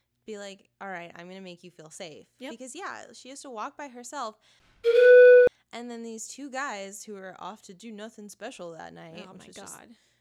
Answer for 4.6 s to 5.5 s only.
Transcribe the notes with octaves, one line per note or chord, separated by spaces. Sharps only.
A#4
B4